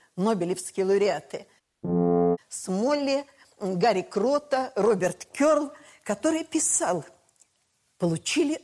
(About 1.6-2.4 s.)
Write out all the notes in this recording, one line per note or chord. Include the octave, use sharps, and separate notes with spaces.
F2 F3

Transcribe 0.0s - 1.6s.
нобелевские лауреаты,